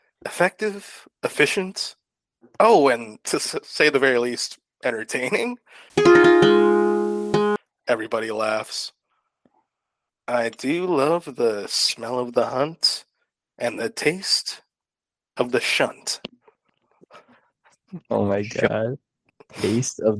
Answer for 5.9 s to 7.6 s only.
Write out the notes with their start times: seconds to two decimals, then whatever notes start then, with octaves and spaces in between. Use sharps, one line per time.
5.97 G#4
6.05 F4
6.15 D#4
6.24 F4
6.42 G#3
7.34 G#3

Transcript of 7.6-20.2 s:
Everybody laughs. I do love the smell of the hunt and the taste of the shunt. Oh my god. Taste of